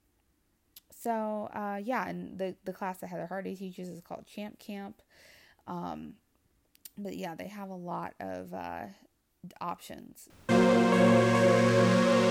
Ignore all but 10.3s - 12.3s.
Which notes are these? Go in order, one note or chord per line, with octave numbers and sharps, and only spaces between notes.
A#2 F#3 A#3 C5
C#5
C#5